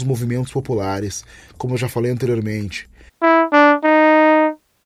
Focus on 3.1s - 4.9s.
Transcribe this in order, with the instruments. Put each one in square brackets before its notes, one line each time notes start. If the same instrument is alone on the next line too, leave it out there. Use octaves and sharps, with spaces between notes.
[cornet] E4
D4
D#4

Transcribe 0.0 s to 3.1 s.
movimentos populares, como eu já falei anteriormente.